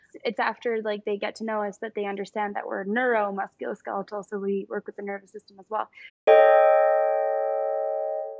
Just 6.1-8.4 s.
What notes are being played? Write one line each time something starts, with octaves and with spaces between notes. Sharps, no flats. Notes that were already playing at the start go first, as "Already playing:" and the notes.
A4 C#5 D#5 G5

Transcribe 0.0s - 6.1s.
It's after like they get to know us that they understand that we're neuromusculoskeletal, so we work with the nervous system as well.